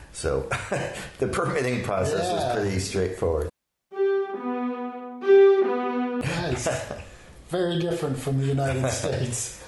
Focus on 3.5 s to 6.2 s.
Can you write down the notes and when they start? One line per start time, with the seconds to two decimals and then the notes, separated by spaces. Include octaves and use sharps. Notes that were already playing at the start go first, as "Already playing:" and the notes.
3.94 G4
4.38 B3
5.24 G4
5.65 B3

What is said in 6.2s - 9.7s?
Nice. Very different from the United States.